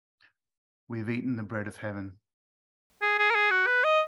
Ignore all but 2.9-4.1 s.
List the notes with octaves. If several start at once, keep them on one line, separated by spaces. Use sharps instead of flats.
G#4
G#4
A#4
G#4
F#4
B4
D#5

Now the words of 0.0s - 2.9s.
We've eaten the bread of heaven.